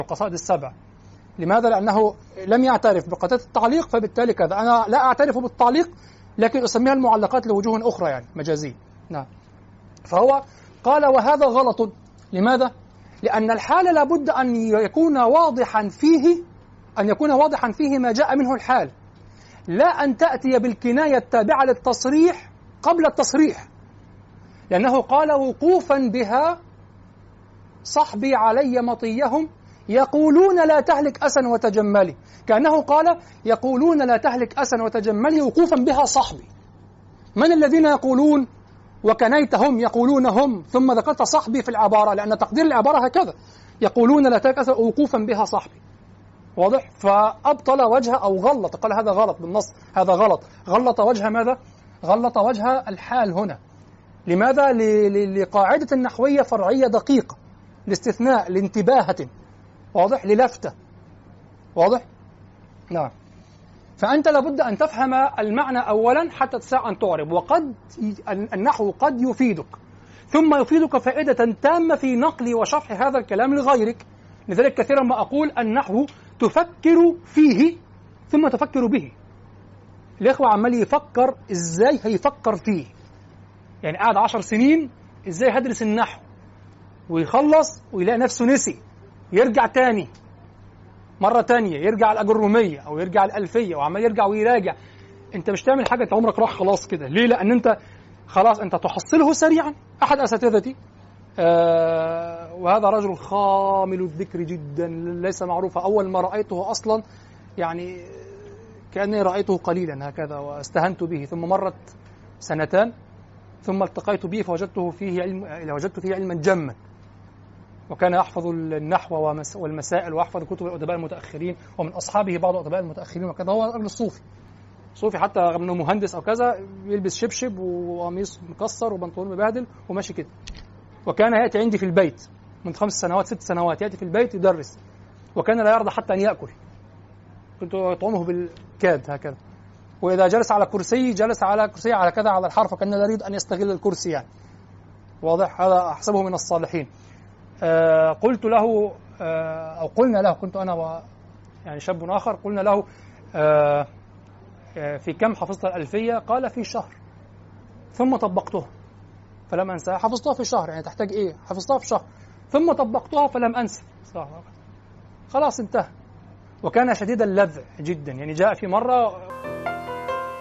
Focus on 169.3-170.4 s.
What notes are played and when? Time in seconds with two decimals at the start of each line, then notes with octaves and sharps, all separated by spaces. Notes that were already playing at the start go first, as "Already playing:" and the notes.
Already playing: E2 B2 C5
169.44 E2 B2 D5
169.66 F5
169.87 B4
170.08 C5